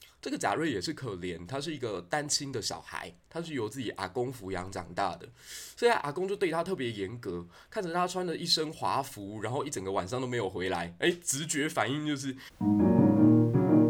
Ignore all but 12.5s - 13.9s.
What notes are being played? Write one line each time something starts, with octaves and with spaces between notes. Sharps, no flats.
G#2
F#2 A#2
G#2 C#3
A#2 D#3
C#3 F#3
A#2 D#3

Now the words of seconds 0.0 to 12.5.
这个贾瑞也是可怜，他是一个单亲的小孩，他是由自己阿公抚养长大的，所以阿公就对他特别严格，看着他穿着一身华服，然后一整个晚上都没有回来，哎，直觉反应就是